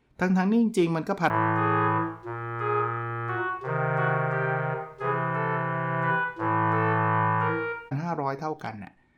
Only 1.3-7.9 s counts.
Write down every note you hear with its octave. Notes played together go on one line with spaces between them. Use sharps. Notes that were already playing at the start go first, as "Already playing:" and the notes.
Already playing: A2 E3
G#4
A#2
G#4
F#4
C3 D#3
F#4
G4
C3 E3 G#4
A4
B4
A2 E3
A4
A#4